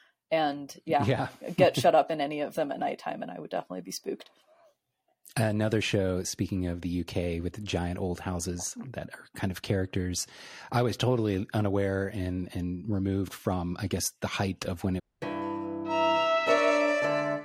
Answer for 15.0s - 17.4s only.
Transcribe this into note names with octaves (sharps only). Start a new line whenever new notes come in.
G2 E3
E5 A#5
D4 A#4 C#5 D5
D3 G#3 E5